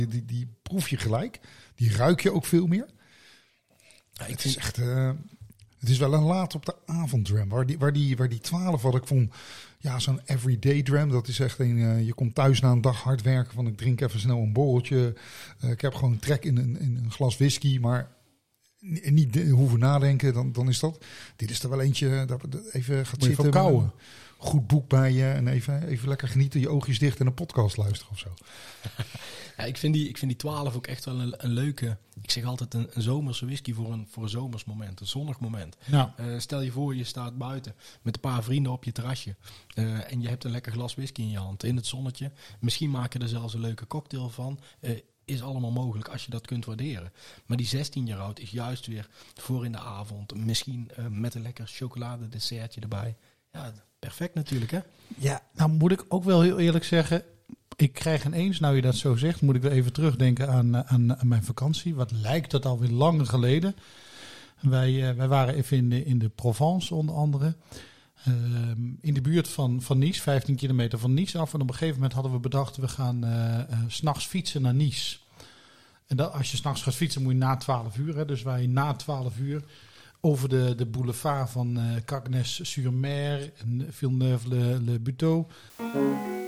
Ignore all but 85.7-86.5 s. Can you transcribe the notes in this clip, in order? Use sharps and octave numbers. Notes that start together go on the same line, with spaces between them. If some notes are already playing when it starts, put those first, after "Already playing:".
A#3
C#3 G#3
B3
F#4